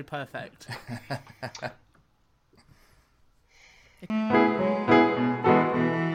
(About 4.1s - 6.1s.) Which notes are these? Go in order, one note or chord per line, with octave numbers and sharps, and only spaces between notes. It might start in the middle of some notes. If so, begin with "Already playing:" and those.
Already playing: A3
B3 E4 G#4
F#3 G#3
B3 E4 G#4
B2
E3 G#3 B3 F#4 A4
B2 E3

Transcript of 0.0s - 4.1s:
perfect? It